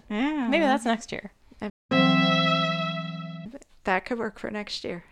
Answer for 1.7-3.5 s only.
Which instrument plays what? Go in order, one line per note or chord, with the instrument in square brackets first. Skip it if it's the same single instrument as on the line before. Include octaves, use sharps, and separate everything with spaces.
[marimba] E3 F#3 G3 [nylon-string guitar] C4 [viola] E5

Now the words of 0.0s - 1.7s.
yeah. Maybe that's next year.